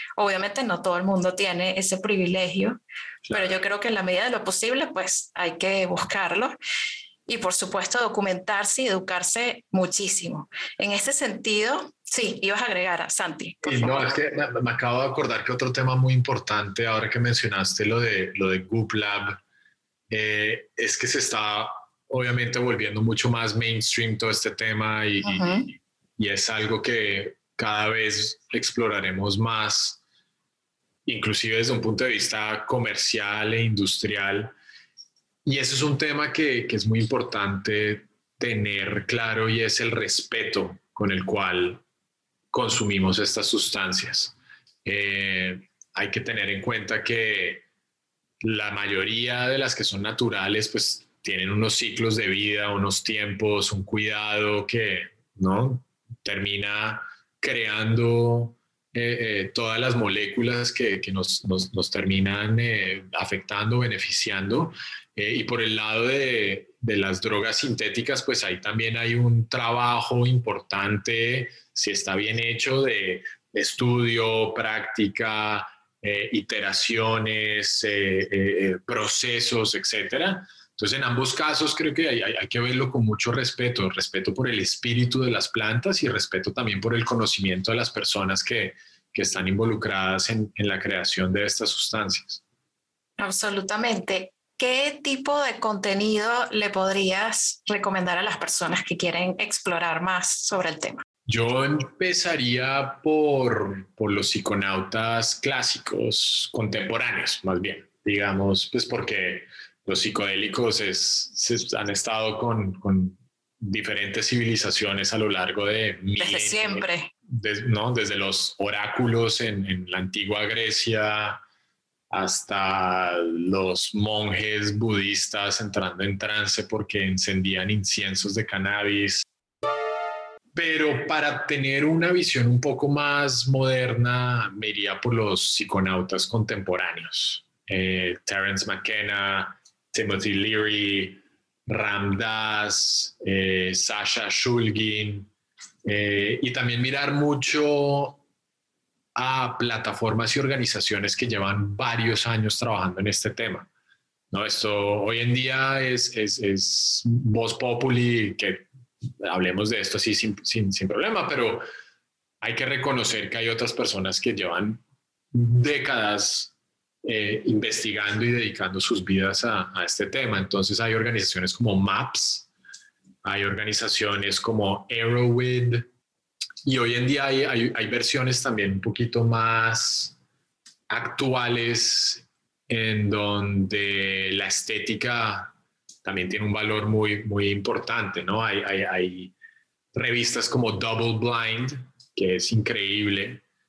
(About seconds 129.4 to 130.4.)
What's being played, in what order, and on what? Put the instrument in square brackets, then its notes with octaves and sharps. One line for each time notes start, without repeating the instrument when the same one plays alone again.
[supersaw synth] A4 D#5 F5 [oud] D5